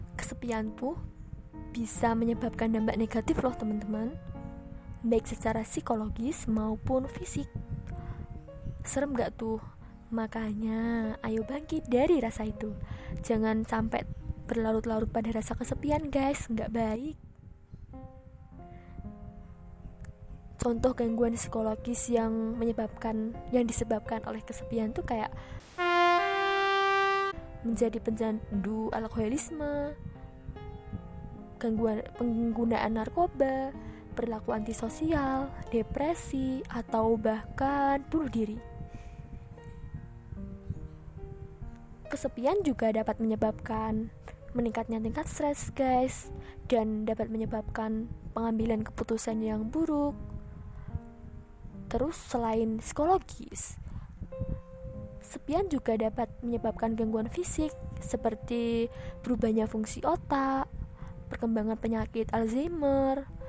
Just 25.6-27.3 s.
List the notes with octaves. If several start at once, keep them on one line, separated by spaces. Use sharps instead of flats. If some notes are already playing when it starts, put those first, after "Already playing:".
F4
G4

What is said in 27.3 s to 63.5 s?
menjadi pencandu alkoholisme, gangguan penggunaan narkoba, perilaku antisosial, depresi, atau bahkan bunuh diri. Kesepian juga dapat menyebabkan meningkatnya tingkat stres, guys, dan dapat menyebabkan pengambilan keputusan yang buruk, Terus selain psikologis, sepian juga dapat menyebabkan gangguan fisik seperti berubahnya fungsi otak, perkembangan penyakit Alzheimer,